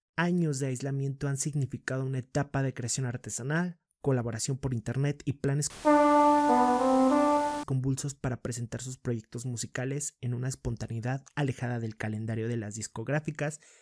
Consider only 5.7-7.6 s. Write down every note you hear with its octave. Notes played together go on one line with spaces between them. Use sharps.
D4
B3
C4
D4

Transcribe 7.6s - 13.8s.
convulsos para presentar sus proyectos musicales en una espontaneidad alejada del calendario de las discográficas